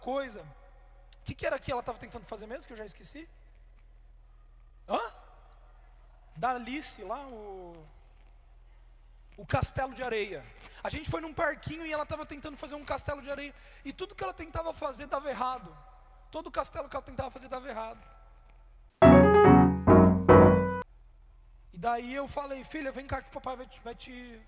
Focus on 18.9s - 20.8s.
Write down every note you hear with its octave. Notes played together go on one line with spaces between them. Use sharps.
E2 C#3 F#3 E5
C#5
G#4
G#4
E2 C#3 F#3 F#4
G#1 F#2 D#3 F#3
G#1 F#2 D#3 F#3 B4